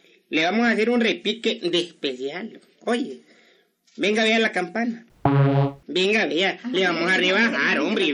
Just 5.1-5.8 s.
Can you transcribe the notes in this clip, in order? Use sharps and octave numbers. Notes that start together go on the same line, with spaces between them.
C#3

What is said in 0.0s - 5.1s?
Le vamos a hacer un repique de especial. Oye. Venga, vea la campana.